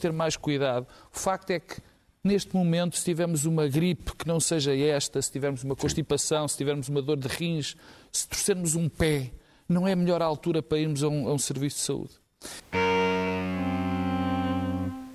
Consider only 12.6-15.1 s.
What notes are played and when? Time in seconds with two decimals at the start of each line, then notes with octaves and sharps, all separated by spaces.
12.74 F#2 A#4
13.55 C4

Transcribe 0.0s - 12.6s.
de ter mais cuidado. O facto é que, neste momento, se tivermos uma gripe que não seja esta, se tivermos uma constipação, se tivermos uma dor de rins, se torcermos um pé, não é a melhor altura para irmos a um, a um serviço de saúde.